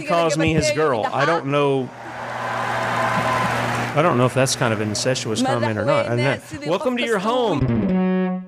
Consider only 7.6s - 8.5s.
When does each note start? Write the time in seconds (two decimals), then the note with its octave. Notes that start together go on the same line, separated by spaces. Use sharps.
7.61 C3
7.68 A#2
7.75 G#2
7.82 G3
7.89 F#3